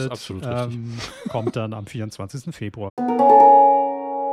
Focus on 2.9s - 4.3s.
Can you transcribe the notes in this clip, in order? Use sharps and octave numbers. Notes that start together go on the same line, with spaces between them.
B3
A#4
C#4
A4
A#4